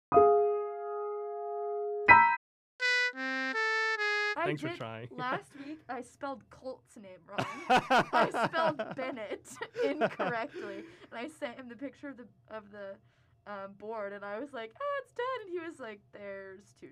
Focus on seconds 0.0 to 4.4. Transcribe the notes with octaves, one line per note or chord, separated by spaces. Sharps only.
G#4 F5 D#6
A#5 B5 E6 G6 B6 D#7
B4
C4
A4
G#4